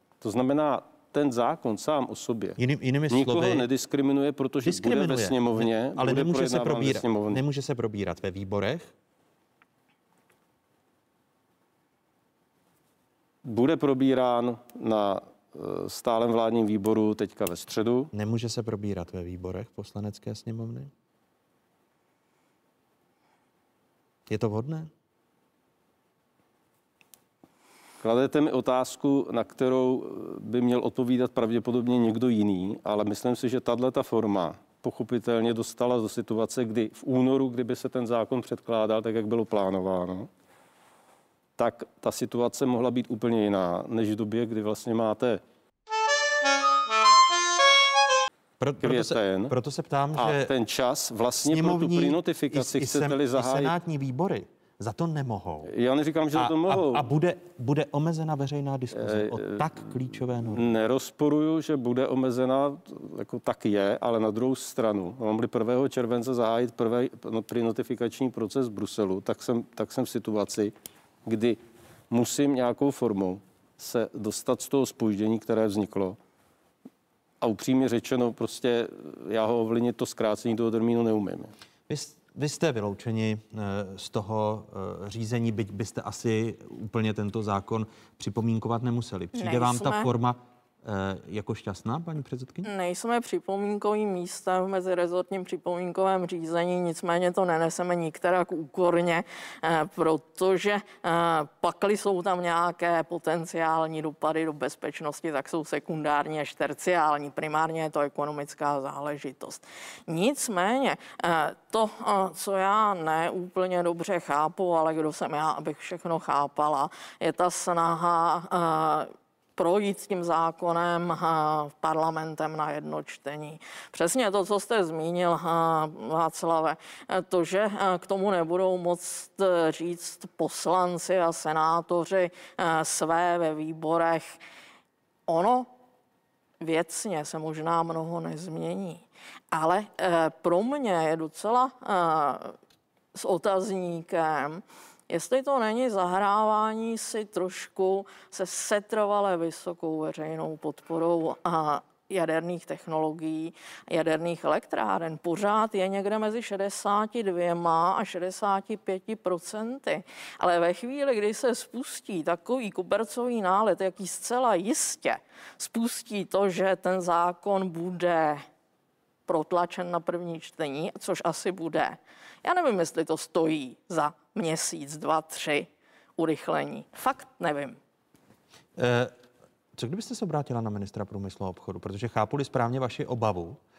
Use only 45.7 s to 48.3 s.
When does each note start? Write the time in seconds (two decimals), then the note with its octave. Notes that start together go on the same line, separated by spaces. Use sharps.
45.90 A4
46.08 D5
46.44 C#4
46.63 D#6
46.89 A3
47.04 C6
47.31 F4
47.59 C#5
47.95 G#5
48.09 C5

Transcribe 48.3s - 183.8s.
Pro, proto, se, proto se ptám, a že ten čas vlastně pro tu prinotifikaci chcete-li zahájit. senátní výbory za to nemohou. Já neříkám, že a, to mohou. A, a bude, bude omezena veřejná diskuze Eh, o tak klíčové normy. Nerozporuju, že bude omezena, jako tak je, ale na druhou stranu, mám 1. července zahájit prvý no, prinotifikační proces v Bruselu, tak jsem, tak jsem v situaci, kdy musím nějakou formou se dostat z toho spoždění, které vzniklo. A upřímně řečeno, prostě já ho ovlivnit to zkrácení toho termínu neumím. Vy, vy jste vyloučeni eh, z toho eh, řízení, byť byste asi úplně tento zákon připomínkovat nemuseli. Přijde vám ta forma jako šťastná, paní předsedkyně? Nejsme připomínkovým místem v mezirezortním připomínkovém řízení, nicméně to neneseme nikterak úkorně, eh, protože eh, pakli jsou tam nějaké potenciální dopady do bezpečnosti, tak jsou sekundární až terciální. Primárně je to ekonomická záležitost. Nicméně eh, to, eh, co já neúplně dobře chápu, ale kdo jsem já, abych všechno chápala, je ta snaha eh, projít s tím zákonem parlamentem na jedno čtení. Přesně to, co jste zmínil, Václave, to, že k tomu nebudou moct e, říct poslanci a senátoři e, své ve výborech, ono věcně se možná mnoho nezmění, ale e, pro mě je docela s otazníkem, jestli to není zahrávání si trošku se setrvale vysokou veřejnou podporou a jaderných technologií, jaderných elektráren. Pořád je někde mezi 62 a 65 procenty. Ale ve chvíli, kdy se spustí takový kobercový nálet, jaký zcela jistě spustí to, že ten zákon bude protlačen na první čtení, což asi bude. Já nevím, jestli to stojí za měsíc, dva, tři urychlení. Fakt nevím. Eh, Co kdybyste se obrátila na ministra průmyslu a obchodu? Protože chápu správně vaši obavu